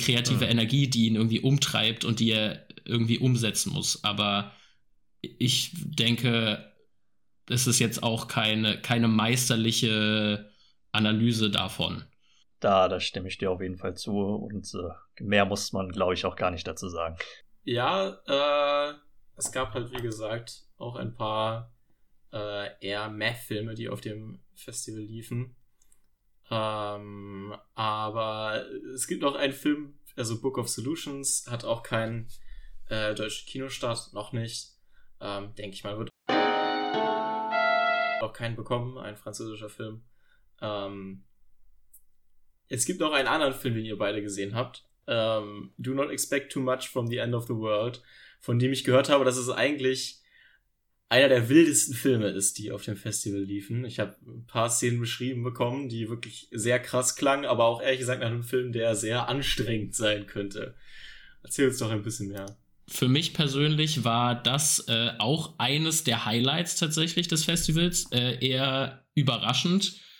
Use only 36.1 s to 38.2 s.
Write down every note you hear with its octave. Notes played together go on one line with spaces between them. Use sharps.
C4 D#4 G#4 D5 F#5
A3
E5 F5